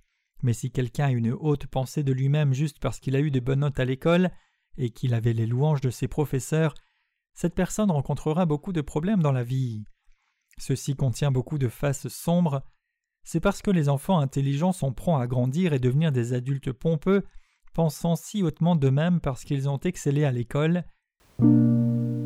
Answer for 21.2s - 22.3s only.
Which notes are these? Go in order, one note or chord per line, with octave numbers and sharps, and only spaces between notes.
B2 A#3 D4